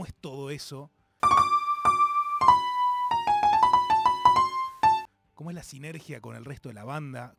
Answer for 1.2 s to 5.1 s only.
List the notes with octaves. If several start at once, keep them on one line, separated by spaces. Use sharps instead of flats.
D6
C#6
D6
D6
C6
B5
A#5
G#5
G#5
A5
B5
B5
A5
B5
B5
C6
A5